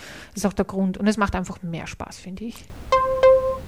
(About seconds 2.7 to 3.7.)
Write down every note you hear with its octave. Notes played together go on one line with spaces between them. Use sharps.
C5
C5